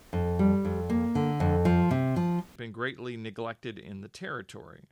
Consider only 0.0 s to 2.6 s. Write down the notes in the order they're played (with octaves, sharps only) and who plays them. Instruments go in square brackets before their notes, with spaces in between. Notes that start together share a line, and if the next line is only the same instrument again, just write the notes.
[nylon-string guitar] F2
G3
F2
A#3
D3
F2
F3
C3
F3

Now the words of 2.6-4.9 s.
been greatly neglected in the territory.